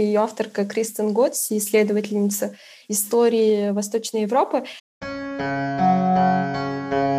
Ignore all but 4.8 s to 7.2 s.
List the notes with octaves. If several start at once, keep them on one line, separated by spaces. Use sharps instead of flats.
C#4
C#3
F#3
C#3
C#4
C#3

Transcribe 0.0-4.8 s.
Ее авторка Кристен Готси, исследовательница истории Восточной Европы.